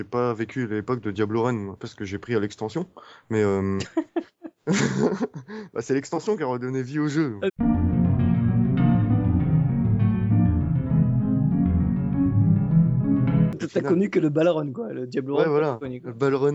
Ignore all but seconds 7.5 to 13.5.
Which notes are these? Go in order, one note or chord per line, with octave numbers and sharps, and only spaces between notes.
F3 A#3 D4
F2
C3 F3 A#3
F#2
C#3 F3 A#3
A#2
F#3 A#3
C3
F3 A#3 D4
A2
F#3 B3 D4
F2
C3 D#3
C#3
F#3 A#3
A2
F#3 A3
A2
F3 A#3 D4
E2
C#3 E3
C3
E3 G#3 B3
B2
G#3 C4
D3
F#3 A#3 C#4
E2
C#3 F#3 A#3
C#3
F#3 A3 C#4
G#2
E3 G3
C#3
E3 G#3
B2
G#3 C#4
C3
E3 G#3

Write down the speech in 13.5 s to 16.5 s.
T'as connu que le Balron quoi, le Diablo Ouais, Run, voilà. connu. Ball run,